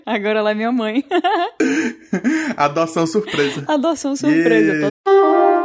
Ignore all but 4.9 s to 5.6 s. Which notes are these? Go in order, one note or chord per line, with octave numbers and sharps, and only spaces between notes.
G4
D#4
F4